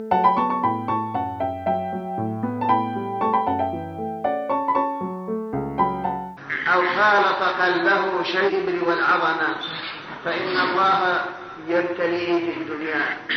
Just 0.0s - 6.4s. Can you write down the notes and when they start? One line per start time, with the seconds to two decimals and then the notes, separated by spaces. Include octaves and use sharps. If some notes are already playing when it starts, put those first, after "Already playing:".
Already playing: A3
0.11 F#3 F#5 A5
0.24 G5 B5
0.37 B3 A5 C#6
0.50 A5 C#6
0.63 A2 G5 B5
0.88 A2 A5 C#6
1.14 F#2 F#5 A5
1.40 F#2 E5 G5
1.66 F#3 E5 G5
1.93 F#3
2.18 A2
2.43 B3
2.61 A5
2.69 A2 G5 B5
2.96 G3
3.21 A3 A5 C#6
3.33 G5 B5
3.46 F#2 F#5 A5
3.59 E5 G5
3.73 E3
3.98 A3
4.24 C#4 D5 F#5
4.49 C#4 A5 C#6
4.68 B5
4.75 C#4 A5 C#6
5.01 F#3
5.28 A3
5.53 C#2
5.78 F#3 G5 B5
6.04 F#3 F#5 A5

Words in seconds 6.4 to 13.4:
أو خالط قلبه شيء والعظمة فإن الله يبتليه في الدنيا